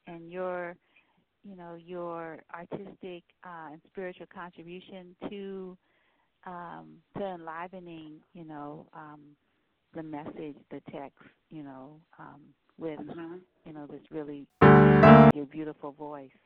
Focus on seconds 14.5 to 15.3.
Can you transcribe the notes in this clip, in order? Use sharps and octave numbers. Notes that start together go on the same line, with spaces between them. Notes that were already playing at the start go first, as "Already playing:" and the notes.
D2 D3 G3
D2 D3 A#3 E5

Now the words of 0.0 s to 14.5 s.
and your you know your artistic uh, and spiritual contribution to um, to enlivening you know um, the message, the text, you know, um, with mm-hmm. you know this really